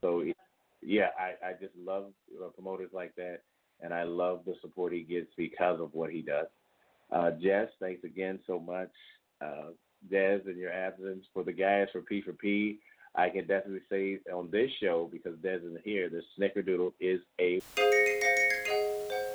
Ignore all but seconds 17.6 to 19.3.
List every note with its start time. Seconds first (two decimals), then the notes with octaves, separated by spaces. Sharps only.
17.77 G#4 C5 F5 C7 D#7
17.92 A#6 C#7
18.06 C7 D#7
18.21 C5 F5 A#6 C#7
18.37 A#6 C#7
18.50 G#6 C7
18.65 G#4 D#5 F#5 C7 D#7
19.10 C5 F#5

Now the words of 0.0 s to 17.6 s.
So, yeah, I, I just love promoters like that, and I love the support he gets because of what he does. Uh, Jess, thanks again so much. Uh, Des, in your absence, for the guys for P for P, I can definitely say on this show because Des isn't here, the Snickerdoodle is a